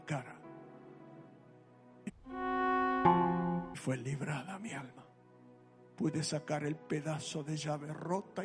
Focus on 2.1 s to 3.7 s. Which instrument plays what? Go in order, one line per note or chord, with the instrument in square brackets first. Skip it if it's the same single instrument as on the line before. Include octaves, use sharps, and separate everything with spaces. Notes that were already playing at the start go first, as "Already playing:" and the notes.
[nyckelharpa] C4 F#4
[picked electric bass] F3 [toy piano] G#5 A5 C6